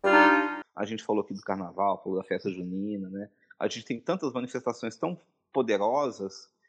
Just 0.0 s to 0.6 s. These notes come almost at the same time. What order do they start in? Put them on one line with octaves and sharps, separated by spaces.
G3 F4 D4 D#4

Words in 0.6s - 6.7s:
A gente falou aqui do carnaval, falou da festa junina, né? A gente tem tantas manifestações tão poderosas